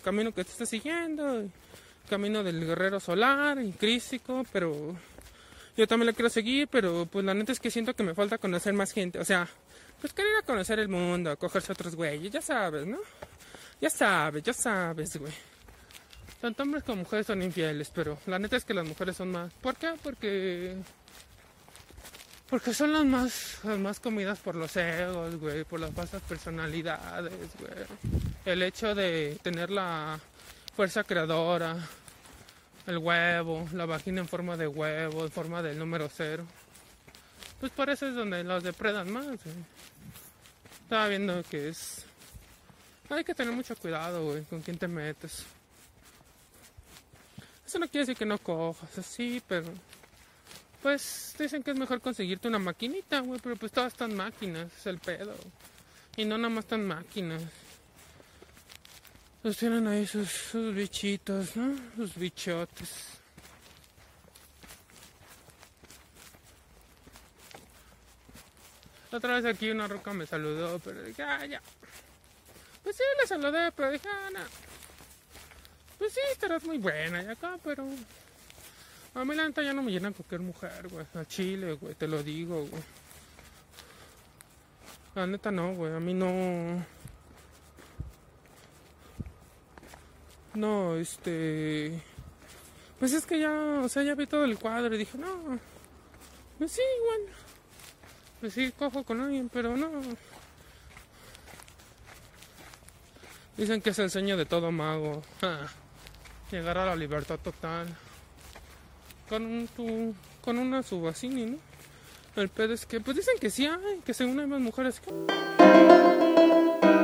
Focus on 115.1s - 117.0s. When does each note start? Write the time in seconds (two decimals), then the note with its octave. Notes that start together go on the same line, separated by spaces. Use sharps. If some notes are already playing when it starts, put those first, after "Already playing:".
Already playing: E3 G3
115.29 G4
115.59 G3 C4 D#4 F4
115.74 E4
115.89 F4
116.05 F4
116.21 E4
116.37 E4
116.52 E4
116.82 G3 B3 D#4 E4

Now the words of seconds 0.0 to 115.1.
camino que te está siguiendo, camino del guerrero solar y crístico, pero yo también lo quiero seguir, pero pues la neta es que siento que me falta conocer más gente, o sea, pues querer ir a conocer el mundo, a cogerse a otros güeyes, ya sabes, ¿no? Ya sabes, ya sabes, güey. Tanto hombres como mujeres son infieles, pero la neta es que las mujeres son más. ¿Por qué? Porque porque son las más, las más comidas por los egos, güey, por las falsas personalidades, güey. El hecho de tener la fuerza creadora, el huevo, la vagina en forma de huevo, en forma del número cero. Pues por eso es donde los depredan más, güey. Estaba viendo que es... Hay que tener mucho cuidado, güey, con quién te metes. Eso no quiere decir que no cojas, así, pero pues dicen que es mejor conseguirte una maquinita, güey, pero pues todas están máquinas, es el pedo. Y no nada más están máquinas. Pues tienen ahí sus, sus bichitos, ¿no? Sus bichotes. Otra vez aquí una roca me saludó, pero dije, ah, ya. Pues sí, le saludé, pero dije, ah. Pues sí, estarás muy buena y acá, pero a mí la neta ya no me llena cualquier mujer, güey. A Chile, güey, te lo digo, güey. La neta no, güey. A mí no. No, este. Pues es que ya, o sea, ya vi todo el cuadro y dije, no, pues sí, igual. Pues sí, cojo con alguien, pero no. Dicen que es el sueño de todo mago. Llegar a la libertad total. Con, tu, con una subasini, ¿no? El pedo es que, pues dicen que sí hay, que según hay más mujeres que